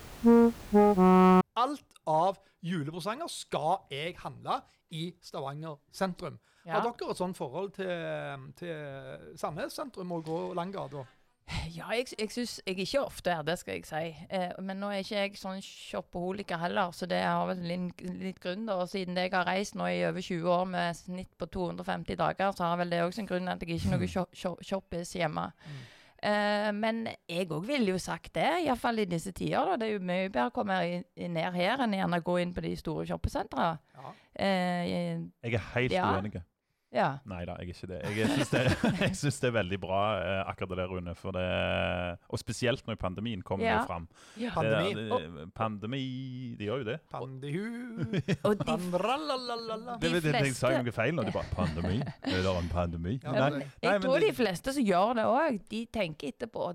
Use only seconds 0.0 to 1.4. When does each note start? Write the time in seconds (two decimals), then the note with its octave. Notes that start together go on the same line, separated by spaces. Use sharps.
0.24 A#3
0.72 G#3
0.96 F#3